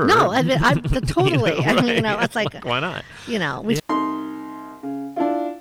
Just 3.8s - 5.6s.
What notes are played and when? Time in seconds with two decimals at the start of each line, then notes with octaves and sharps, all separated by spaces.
3.89 C2 D#4 C6
4.83 C#3
5.16 D4 E4 F4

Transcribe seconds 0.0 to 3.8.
No, I mean, I, totally. You know, I mean, you know, it's like, why not? you know, we Yeah.